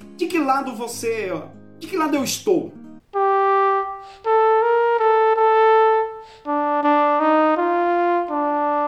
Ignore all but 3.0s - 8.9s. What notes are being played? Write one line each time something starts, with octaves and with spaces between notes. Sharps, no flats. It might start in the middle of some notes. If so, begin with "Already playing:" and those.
G4
A4
A#4
A4
A4
D4
D4
D#4
F4
D4